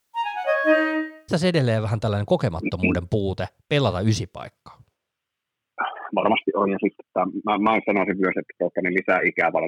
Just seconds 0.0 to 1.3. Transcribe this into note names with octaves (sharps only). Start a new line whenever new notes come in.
A#5
G#5
F#5
C#5 D#5
D#4 D#5